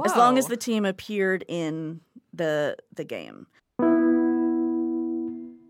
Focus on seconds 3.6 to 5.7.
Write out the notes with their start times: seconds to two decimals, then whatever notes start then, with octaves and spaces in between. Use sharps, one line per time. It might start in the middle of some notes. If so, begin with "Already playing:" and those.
3.79 B3 E4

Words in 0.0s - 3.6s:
As long as the team appeared in the the game.